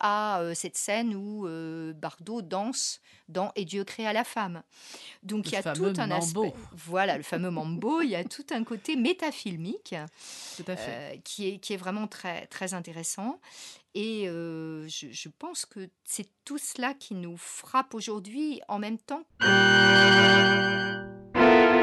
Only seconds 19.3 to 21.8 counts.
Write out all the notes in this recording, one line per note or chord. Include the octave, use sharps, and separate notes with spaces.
A#2 G3 F#6 G6
B3 E4 F4 A4 A#4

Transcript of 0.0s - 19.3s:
à euh, cette scène où euh, Bardot danse dans Et Dieu créa la femme. Donc Le il y a tout un mambo. aspect. Voilà, le fameux mambo. Il y a tout un côté métafilmique Tout à fait. euh, qui, est, qui est vraiment très, très intéressant. Et euh, je, je pense que c'est tout cela qui nous frappe aujourd'hui, en même temps